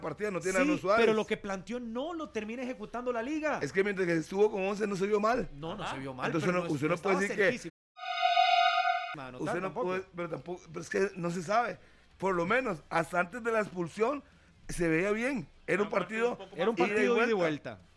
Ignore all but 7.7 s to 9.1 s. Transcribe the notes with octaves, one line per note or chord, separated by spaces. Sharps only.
F5 F#5 D#6